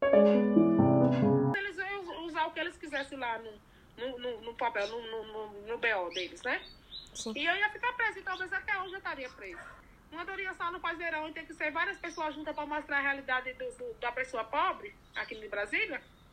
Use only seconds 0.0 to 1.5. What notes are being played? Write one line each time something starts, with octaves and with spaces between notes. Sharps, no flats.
C#5
G#3 D5
B3
E3
C3
B3
C#3